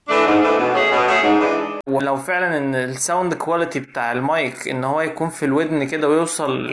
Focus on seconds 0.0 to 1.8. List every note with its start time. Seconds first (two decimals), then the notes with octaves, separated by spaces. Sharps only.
0.08 E3 A3 D4
0.25 G#2
0.41 E3 A3 D4
0.58 B2
0.74 A3 C#4 G#4
0.91 B2
1.07 A3 C#4 G#4
1.23 G#2
1.40 E3 G#3 D4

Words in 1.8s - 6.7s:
ولو فعلا إن ال sound quality بتاع المايك إن هو يكون في الودن كده ويوصل